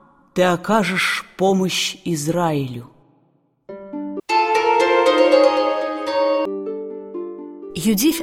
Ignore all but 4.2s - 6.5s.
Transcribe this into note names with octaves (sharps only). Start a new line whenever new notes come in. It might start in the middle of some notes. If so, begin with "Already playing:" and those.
F4 A4
A4 A#4
F4 C5
D#4 C5
C#5
G#4 C#5
D#5
G#4
D#4
D#4 C#5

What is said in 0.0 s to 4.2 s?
ты окажешь помощь Израилю.